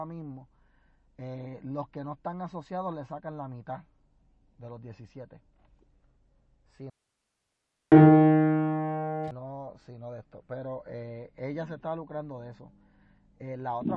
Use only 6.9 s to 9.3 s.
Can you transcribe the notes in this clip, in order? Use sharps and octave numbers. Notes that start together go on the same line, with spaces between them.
D#3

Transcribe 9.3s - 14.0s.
no, si no de esto. Pero eh, ella se está lucrando de eso. Eh, la otra